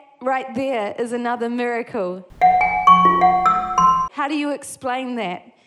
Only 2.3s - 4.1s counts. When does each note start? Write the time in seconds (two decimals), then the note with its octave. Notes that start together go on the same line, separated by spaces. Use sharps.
2.42 F#5
2.61 G#5
2.87 C#6
3.05 F4
3.21 F#5
3.46 E6
3.78 C6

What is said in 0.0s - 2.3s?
right there is another miracle.